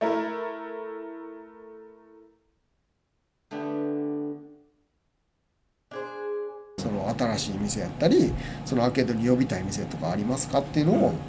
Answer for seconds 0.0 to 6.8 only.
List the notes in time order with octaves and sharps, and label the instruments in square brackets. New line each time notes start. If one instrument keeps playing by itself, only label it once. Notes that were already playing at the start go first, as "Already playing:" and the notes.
[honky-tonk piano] A3 E4 A#4
[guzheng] D3 A3 B3 D4 G4
[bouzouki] D4 G#4 C5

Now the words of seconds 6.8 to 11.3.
その新しい店やったりそのアーケードに呼びたい店とかありますかっていうのを、うん。